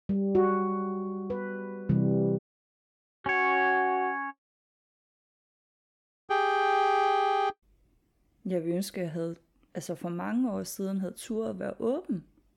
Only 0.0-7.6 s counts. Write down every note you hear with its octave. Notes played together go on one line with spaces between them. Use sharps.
G3
F#4
B4
C3 E3 G3
C#4 F#4 C#5
G4 G#4 G5